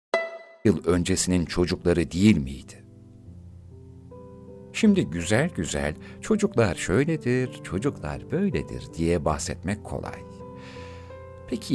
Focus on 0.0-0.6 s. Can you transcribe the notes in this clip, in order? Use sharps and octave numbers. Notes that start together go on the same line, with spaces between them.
E5